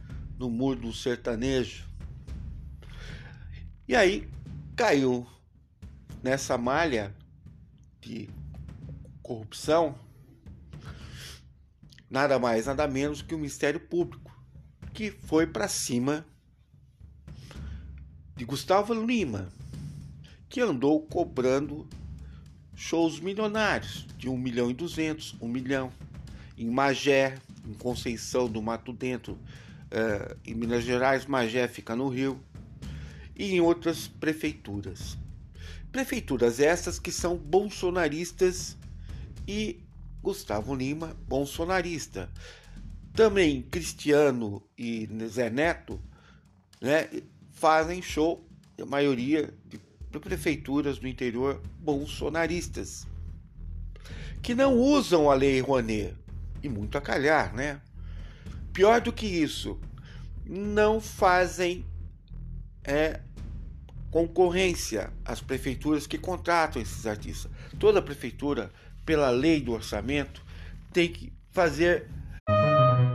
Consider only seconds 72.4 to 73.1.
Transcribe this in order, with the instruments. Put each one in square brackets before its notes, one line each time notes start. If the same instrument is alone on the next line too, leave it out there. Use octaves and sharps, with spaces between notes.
[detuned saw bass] G#2 [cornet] D#5
[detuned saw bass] D3
C3
B2
B2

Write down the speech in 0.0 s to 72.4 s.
No mundo sertanejo. E aí caiu nessa malha de corrupção nada mais, nada menos que o Ministério Público, que foi para cima de Gustavo Lima, que andou cobrando shows milionários de 1 milhão e 200, 1 milhão. Em Magé, em Conceição do Mato Dentro, é, em Minas Gerais, Magé fica no Rio, e em outras prefeituras. Prefeituras essas que são bolsonaristas e Gustavo Lima, bolsonarista. Também Cristiano e Zé Neto né, fazem show, a maioria de prefeituras do interior bolsonaristas, que não usam a lei Rouanet, e muito a calhar, né? Pior do que isso, não fazem é, concorrência às prefeituras que contratam esses artistas. Toda prefeitura, pela lei do orçamento, tem que fazer